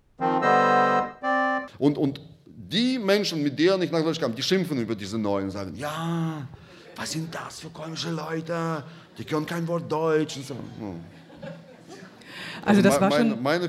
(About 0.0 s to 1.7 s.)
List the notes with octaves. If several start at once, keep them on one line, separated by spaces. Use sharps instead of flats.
D#3 F3 C4
D3 G3 B3 C5 D#5 E6
C4 D5